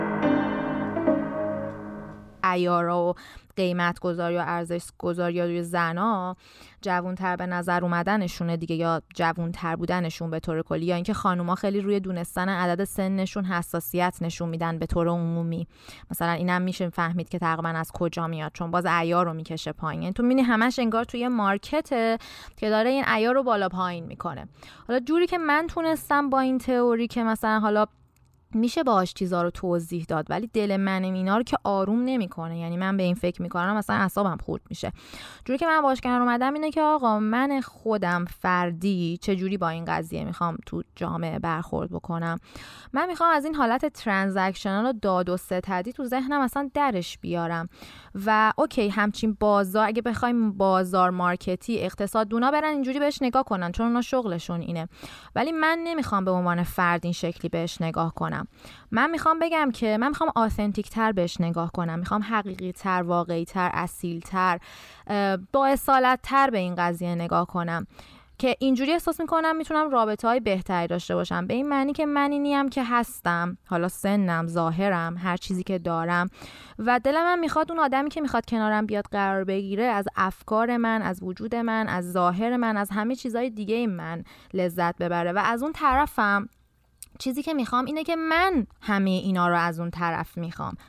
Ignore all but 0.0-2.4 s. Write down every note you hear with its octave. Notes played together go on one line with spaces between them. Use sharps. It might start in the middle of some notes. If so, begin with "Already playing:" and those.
Already playing: G#1 G#2 E3
C4 D4
E4
C#4 D#4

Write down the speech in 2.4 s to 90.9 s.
ایارا و قیمت گذاری یا ارزش گذاری یا زنا جوونتر به نظر اومدنشونه دیگه یا جوونتر بودنشون به طور کلی یا اینکه خانوما خیلی روی دونستن عدد سنشون حساسیت نشون میدن به طور عمومی. مثلا اینم میشه فهمید که تقریبا از کجا میاد چون باز عیار رو می‌کشه پایین. یعنی تو می‌بینی همش انگار توی مارکت که داره این عیار رو بالا پایین می‌کنه. حالا جوری که من تونستم با این تئوری که مثلا حالا میشه باهاش چیزا رو توضیح داد ولی دل من اینا رو که آروم نمی‌کنه. یعنی من به این فکر می‌کنم مثلا اعصابم خورد میشه. جوری که من باش کنار اومدم اینه که آقا من خودم فردی چه جوری با این قضیه می‌خوام تو جامعه برخورد بکنم؟ من می‌خوام از این حالت transactional و داد و ستدی تو ذهنم اصلا درش بیارم. و OK همچین بازار اگه بخوایم بازار market ی اقتصاد دونا برن اینجوری بهش نگاه کنن چون اونا شغلشون اینه. ولی من نمی‌خوام به عنوان فرد این شکلی بهش نگاه کنم. من می‌خوام بگم که من می‌خوام authentic تر بهش نگاه کنم. می‌خوام حقیقی تر واقعی تر اصیل تر با اصالت تر به این قضیه نگاه کنم. که اینجوری احساس می‌کنم می‌تونم رابطه های بهتری داشته باشم. به این معنی که من اینیم که هستم. حالا سنم ظاهرم هر چیزی که دارم. و دلم من می‌خواد اون آدمی که می‌خواد کنارم بیاد قرار بگیره از افکار من از وجود من از ظاهر من از همه چیزهای دیگه من لذت ببره. و از اون طرفم چیزی که می‌خوام اینه که من همه اینا رو از اون طرف می‌خوام.